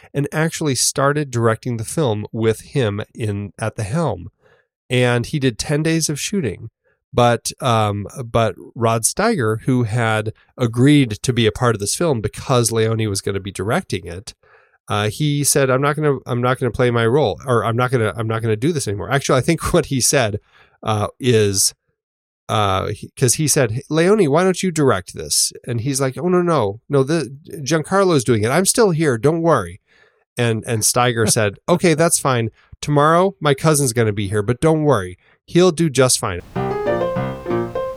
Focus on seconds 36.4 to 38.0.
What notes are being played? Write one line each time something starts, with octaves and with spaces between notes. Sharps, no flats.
C2 G4
G#4
A#2 F3 D5
C5
C2
A#2 F3
C5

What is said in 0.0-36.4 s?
and actually started directing the film with him in at the helm. And he did ten days of shooting. But um, but Rod Steiger, who had agreed to be a part of this film because Leone was going to be directing it, uh, he said, "I'm not gonna, I'm not gonna play my role, or I'm not gonna, I'm not gonna do this anymore." Actually, I think what he said uh, is because he, he said, hey, "Leone, why don't you direct this?" And he's like, "Oh no, no, no, the Giancarlo's doing it. I'm still here. Don't worry." And and Steiger said, "Okay, that's fine. Tomorrow, my cousin's going to be here, but don't worry, he'll do just fine.